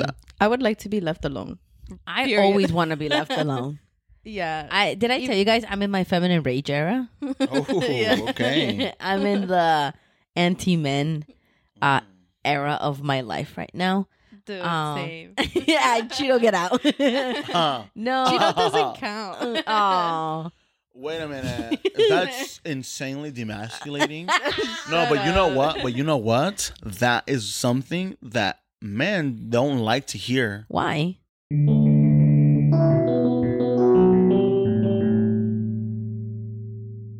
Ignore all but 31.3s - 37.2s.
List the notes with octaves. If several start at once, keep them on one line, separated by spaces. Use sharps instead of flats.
D3
A3
D3
D3
D3
D3
D3
E4
B2
B3
B3
B2
B3
F#4
F#3
B2
G3
G3
A2
G3
A2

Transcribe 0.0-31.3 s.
like that? I would like to be left alone. i Period. always want to be left alone Yeah. i did i tell you guys i'm in my feminine rage era Oh, Yeah. okay. i'm in the anti-men uh era of my life right now Dude, Um, same. yeah Cheeto get out Huh. no Cheeto doesn't count. oh Wait a minute. That's insanely demasculating. No, but you know what? But you know what? That is something that men don't like to hear. Why?